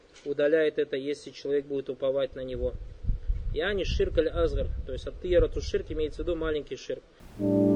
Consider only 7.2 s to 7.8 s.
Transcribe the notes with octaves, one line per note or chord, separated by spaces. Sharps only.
A2 G3 D4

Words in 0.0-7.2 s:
удаляет это, если человек будет уповать на него. Я не ширк аль азгар, то есть аттиярату ширк имеется в виду маленький ширк.